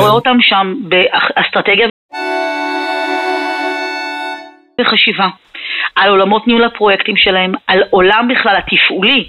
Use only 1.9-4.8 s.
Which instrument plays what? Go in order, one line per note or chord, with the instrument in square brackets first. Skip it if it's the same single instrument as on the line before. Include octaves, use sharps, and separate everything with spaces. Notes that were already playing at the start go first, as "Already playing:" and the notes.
[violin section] D4 E4 F#4 [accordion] F#5 A5